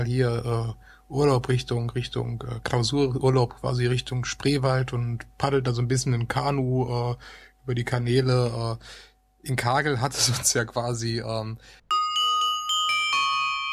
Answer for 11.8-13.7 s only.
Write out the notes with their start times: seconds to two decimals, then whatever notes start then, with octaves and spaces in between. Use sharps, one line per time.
11.91 D#6
12.16 F#7
12.41 F#7
12.69 G7
12.89 D7
13.13 C#6